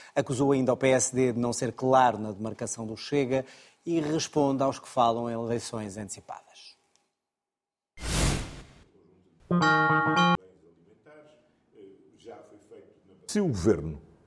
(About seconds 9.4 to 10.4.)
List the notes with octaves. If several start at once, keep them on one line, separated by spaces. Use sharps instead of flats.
F3
D#3 G#5 C#6 F6 A#6
D#3
D#3
F3 G#5 C#6 F6